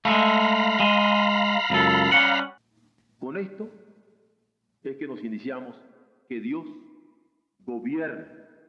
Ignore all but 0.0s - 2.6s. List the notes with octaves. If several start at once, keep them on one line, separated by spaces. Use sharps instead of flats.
G#3 A3 F5 A#5 B5
G#3
C#2 F#2 A4
G3 C#4 F#5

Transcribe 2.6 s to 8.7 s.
Con esto es que nos iniciamos que Dios gobierne